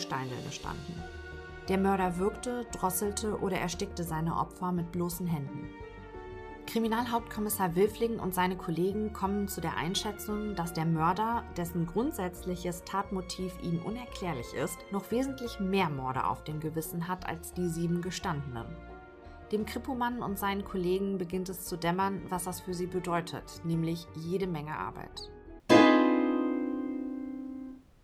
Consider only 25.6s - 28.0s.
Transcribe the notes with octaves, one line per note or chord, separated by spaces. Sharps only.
C4 D4 D#4 F4 G#4 B4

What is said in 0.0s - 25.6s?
Steindl gestanden. Der Mörder würgte, drosselte oder erstickte seine Opfer mit bloßen Händen. Kriminalhauptkommissar Wilfling und seine Kollegen kommen zu der Einschätzung, dass der Mörder, dessen grundsätzliches Tatmotiv ihnen unerklärlich ist, noch wesentlich mehr Morde auf dem Gewissen hat als die sieben Gestandenen. Dem Krippomann und seinen Kollegen beginnt es zu dämmern, was das für sie bedeutet, nämlich jede Menge Arbeit.